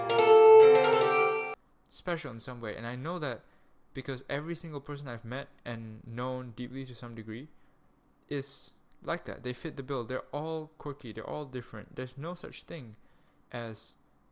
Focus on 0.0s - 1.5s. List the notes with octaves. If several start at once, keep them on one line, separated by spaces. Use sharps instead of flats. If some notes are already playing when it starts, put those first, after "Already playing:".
Already playing: A#2 G3 A#3
A#4
A4
D3 G3 C4
C5
A#4
A4
G4